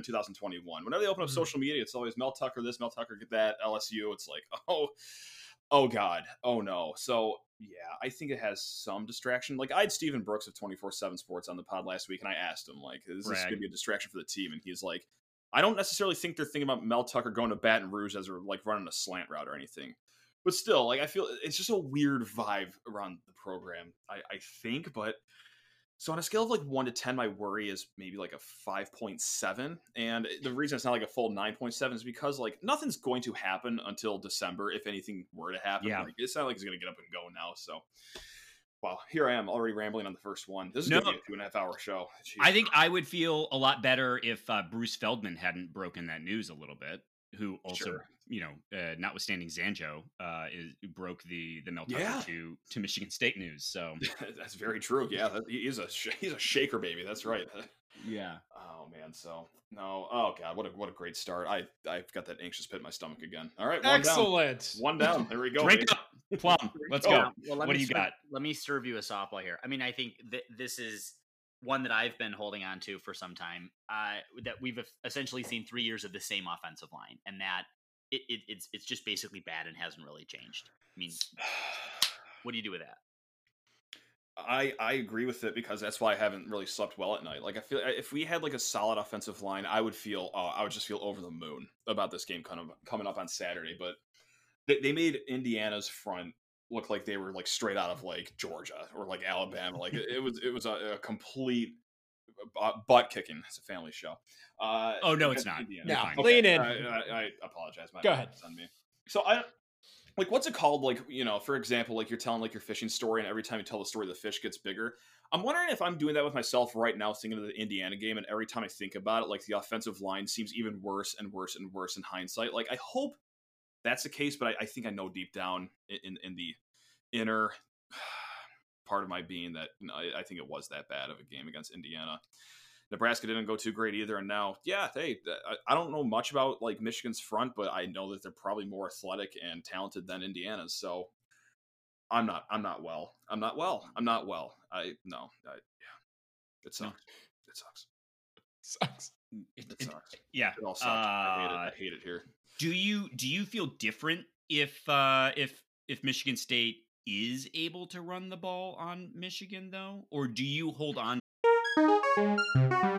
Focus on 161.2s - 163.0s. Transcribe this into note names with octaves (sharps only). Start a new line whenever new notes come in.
A#4
G#6
D#4
G#4
C#5
G#3
F6
C3
F#4
G3